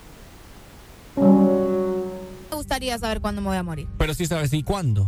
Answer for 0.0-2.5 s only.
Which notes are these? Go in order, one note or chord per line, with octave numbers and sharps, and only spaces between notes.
F#3 G3 C#4